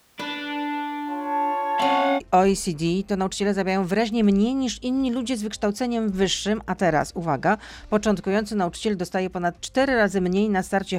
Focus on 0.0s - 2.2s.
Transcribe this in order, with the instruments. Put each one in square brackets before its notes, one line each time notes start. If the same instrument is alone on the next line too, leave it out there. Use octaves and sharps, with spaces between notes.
[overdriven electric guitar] D4 [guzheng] B4
[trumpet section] F4 C#5 A5
[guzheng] C4 C#4 [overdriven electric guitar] F5 F#5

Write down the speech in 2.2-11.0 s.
OECD to nauczyciele zarabiają wyraźnie mniej niż inni ludzie z wykształceniem wyższym, a teraz, uwaga, początkujący nauczyciel dostaje ponad cztery razy mniej na starcie